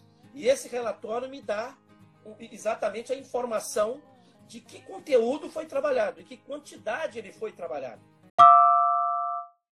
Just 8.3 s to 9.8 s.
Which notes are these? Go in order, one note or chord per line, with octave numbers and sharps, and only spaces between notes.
F5 D6 E6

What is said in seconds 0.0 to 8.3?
E esse relatório me dá exatamente a informação de que conteúdo foi trabalhado e que quantidade ele foi trabalhado.